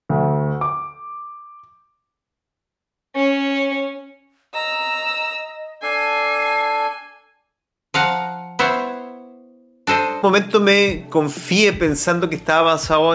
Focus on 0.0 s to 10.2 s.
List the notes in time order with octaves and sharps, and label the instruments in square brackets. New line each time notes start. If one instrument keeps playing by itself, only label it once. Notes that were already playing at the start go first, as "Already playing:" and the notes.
[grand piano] D2
D6
[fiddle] C#4
[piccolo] D#5 [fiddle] A#5 E6
[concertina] D4 A4 [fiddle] G#5 [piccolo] C7
[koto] F3 F5 F#5 A#5
B3 E4 C5 C#5
D4 A4 C5 D#5